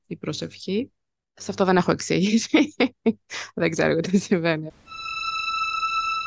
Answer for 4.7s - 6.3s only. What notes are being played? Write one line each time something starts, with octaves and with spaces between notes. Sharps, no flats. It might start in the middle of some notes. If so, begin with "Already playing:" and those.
E6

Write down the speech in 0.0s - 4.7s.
η προσευχή. Σε αυτό δεν έχω εξήγηση. Δεν ξέρω γιατί συμβαίνει